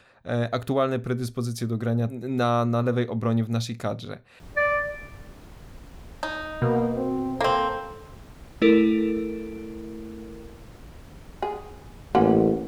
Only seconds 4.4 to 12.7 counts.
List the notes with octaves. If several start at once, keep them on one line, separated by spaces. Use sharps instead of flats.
D5
D#4
B2 A#3
C4
A#3 C4 A4
A3 E4 A4 A#4 D7
G#4
A1 A#3 C#4 F#5